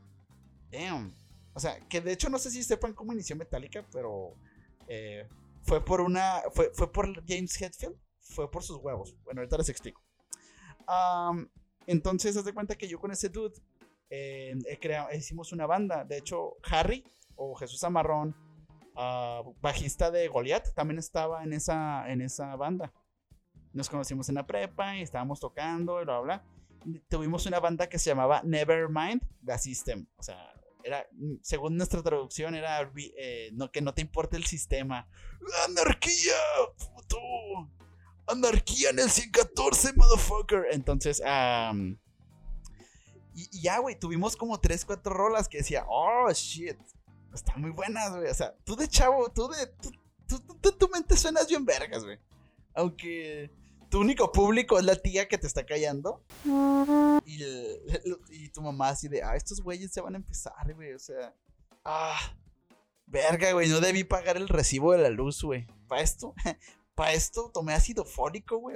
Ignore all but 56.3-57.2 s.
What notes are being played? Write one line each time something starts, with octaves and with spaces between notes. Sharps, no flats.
D4
C#4
D4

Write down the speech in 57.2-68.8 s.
Y, y tu mamá así de, ah, estos güeyes se van a empezar, güey. O sea, ah, verga, güey. No debí pagar el recibo de la luz, güey. Para esto, para esto tomé ácido fólico, güey.